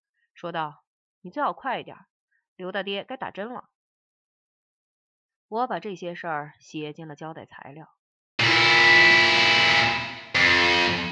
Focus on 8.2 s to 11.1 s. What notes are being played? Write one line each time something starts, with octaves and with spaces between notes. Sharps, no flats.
A#2 E4
F2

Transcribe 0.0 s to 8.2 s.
说道：“你最好快一点，刘大爹该打针了。”我把这些事儿写进了交代材料，